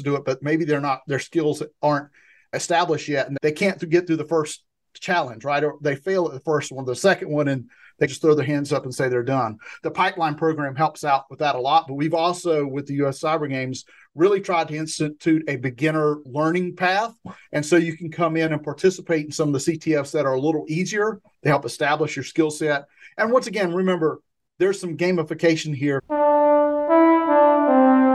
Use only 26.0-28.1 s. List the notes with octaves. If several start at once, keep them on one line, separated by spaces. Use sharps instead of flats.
D4
E4
D4
C4